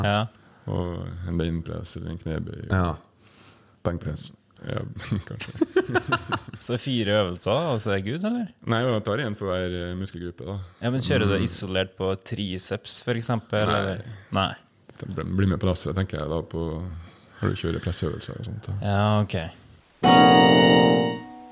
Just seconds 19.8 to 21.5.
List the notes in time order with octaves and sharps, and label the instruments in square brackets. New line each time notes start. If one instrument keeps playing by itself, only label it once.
[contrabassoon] F1 [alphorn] A#2 [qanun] B3 C#4 D#4 [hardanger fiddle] F#5 A#5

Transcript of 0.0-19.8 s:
Ja. Og en beinpress eller en knebøy. Ja. Benkpress. Ja, kanskje. Så fire øvelser, og så er good, eller? Nei, jeg tar én for hver eh, muskelgruppe. da Ja, men Kjører du isolert på triceps, f.eks.? Nei. Nei. Det blir- Blir med på lasset, tenker jeg da på når du kjører presseøvelser og sånt. da Ja, ok.